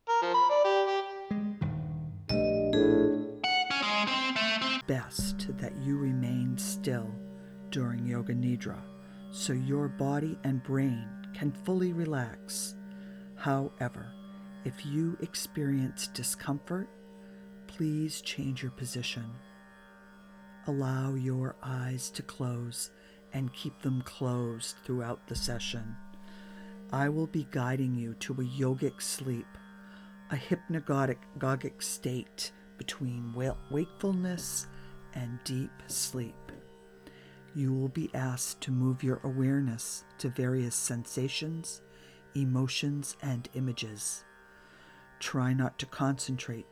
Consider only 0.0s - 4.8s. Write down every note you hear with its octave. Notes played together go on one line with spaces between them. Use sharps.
A#4
F3
B5
D5
G4
G4
G#3
D#1 G2 D#3
A#1 G2 G3 A3 D#5
A2 D4 G#4
F#5
C#4
G#3
C4
A3
C4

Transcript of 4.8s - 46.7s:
best that you remain still during Yoga Nidra so your body and brain can fully relax. However, if you experience discomfort, please change your position. Allow your eyes to close and keep them closed throughout the session. I will be guiding you to a yogic sleep, a hypnagogic state between wakefulness and deep sleep. You will be asked to move your awareness to various sensations, emotions, and images. Try not to concentrate